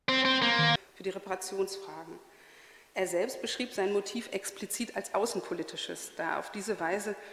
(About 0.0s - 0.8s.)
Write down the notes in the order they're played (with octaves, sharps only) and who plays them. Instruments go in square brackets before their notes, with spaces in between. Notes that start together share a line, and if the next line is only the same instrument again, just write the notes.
[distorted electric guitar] C4
C4
A#3
[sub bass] D#3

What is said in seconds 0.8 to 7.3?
für die Reparationsfragen. Er selbst beschrieb sein Motiv explizit als außenpolitisches, da er auf diese Weise